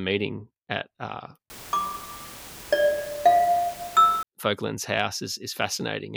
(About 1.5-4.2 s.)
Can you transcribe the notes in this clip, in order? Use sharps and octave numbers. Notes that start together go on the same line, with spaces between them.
D6
D5
F5
E6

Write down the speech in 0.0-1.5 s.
meeting at uh,